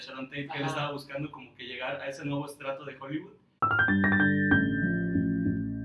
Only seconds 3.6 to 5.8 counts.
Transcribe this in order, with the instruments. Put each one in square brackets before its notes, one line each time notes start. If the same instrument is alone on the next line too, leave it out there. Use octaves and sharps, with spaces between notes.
[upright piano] E6
F6
G6
G2 A6
A#6
A6
D3 G6
A1 G6
F3
A1
A1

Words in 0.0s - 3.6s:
Sharon Tate, que él estaba buscando como que llegar a ese nuevo estrato de Hollywood.